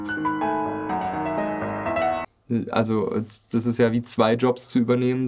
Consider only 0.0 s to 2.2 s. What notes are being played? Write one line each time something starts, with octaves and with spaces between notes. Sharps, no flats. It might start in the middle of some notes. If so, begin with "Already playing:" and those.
Already playing: G#2
F#6
D#3
B5
A3 G#5
G#1
F#2 F#5
F#5
D#3 F#5
E5
G#3 D#5
G#1
E2 E5
E5
F#5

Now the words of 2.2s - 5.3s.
also das ist ja wie zwei Jobs zu übernehmen.